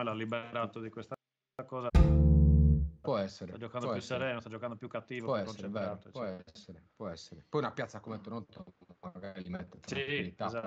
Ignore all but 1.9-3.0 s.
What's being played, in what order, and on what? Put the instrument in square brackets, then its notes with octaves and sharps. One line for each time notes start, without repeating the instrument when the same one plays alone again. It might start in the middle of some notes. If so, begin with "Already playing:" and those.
[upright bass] D2 E3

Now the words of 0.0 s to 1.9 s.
l'ha liberato di questa cosa.